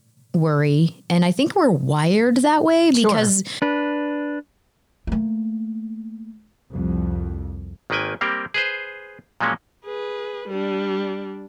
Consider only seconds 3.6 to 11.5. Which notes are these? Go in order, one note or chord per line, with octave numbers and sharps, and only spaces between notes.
D4 B4
A3 A#3
C2 F2
G#1 D#3 A#3 B4 G5 G#5
G3 A#3 C4 G4 A#4
G#4 B4 C5
A#2 F3 F#3 G#3 A#3 C#4
G#4 B4
G3 D4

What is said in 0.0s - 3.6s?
worry. And I think we're wired that way because